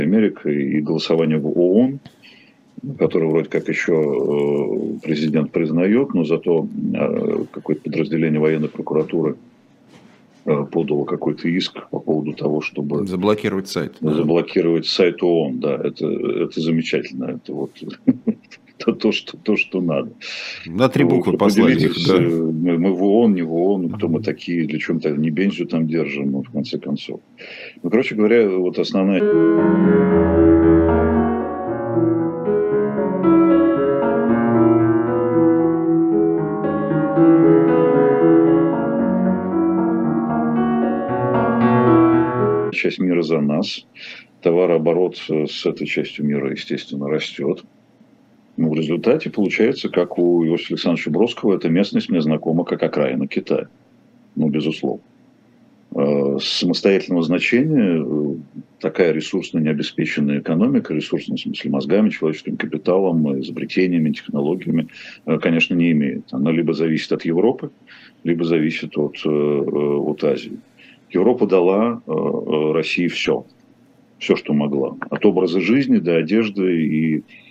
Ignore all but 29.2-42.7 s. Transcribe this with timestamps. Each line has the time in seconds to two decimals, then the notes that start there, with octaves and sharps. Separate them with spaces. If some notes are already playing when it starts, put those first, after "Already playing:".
Already playing: G#3
29.32 E3
29.58 F#2
29.84 C#3
30.10 E2
30.36 E3
30.62 E2
30.88 A#3
31.15 F#4
31.41 C#4
31.67 A#2
31.93 E3
32.19 B3
32.45 G#3
32.71 C#3
32.98 F#3
33.23 E4
33.50 C#4
33.76 C#3
34.02 A#3
34.29 A#2
34.55 E4
34.80 A#2
35.07 B3
35.33 E3
35.59 F#4
35.85 E3
36.11 G#3
36.38 D#3
36.64 C#4
36.90 D#3
37.16 E3
37.42 C#3
37.68 B3
37.94 C#3
38.20 E3
38.47 C#4
38.73 A#3
38.99 F#2
39.25 F#3
39.52 E4
39.78 A#3
40.04 D#3
40.30 A#3
40.56 F#4
40.82 C#4
41.08 B2
41.34 A#3
41.61 B2
41.87 E4
42.12 B2
42.39 G#3